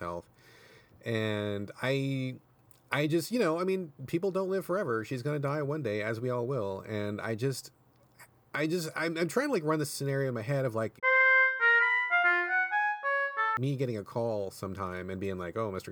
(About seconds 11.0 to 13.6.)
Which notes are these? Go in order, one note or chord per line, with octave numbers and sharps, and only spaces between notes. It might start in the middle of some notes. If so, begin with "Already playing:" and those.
C5
A#4
B5
F5
F4
F#5
G#5
C#5
A4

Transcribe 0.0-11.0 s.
health. And I I just, you know, I mean, people don't live forever. She's going to die one day as we all will. And I just I just I'm, I'm trying to like run this scenario in my head of like